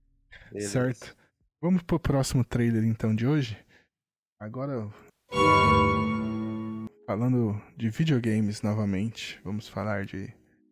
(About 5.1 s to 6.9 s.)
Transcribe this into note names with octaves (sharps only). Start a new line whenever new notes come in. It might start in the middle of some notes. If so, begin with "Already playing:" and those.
G1 D#2 G3 B4 C#6 F6
A2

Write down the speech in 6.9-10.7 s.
falando de videogames novamente, vamos falar de